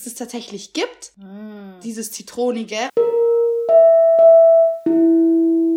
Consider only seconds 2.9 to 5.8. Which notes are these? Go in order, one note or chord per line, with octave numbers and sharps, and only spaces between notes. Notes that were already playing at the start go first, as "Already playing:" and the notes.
A#4
E5
E5
E4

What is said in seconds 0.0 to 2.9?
das tatsächlich gibt, Mm. dieses Zitronige,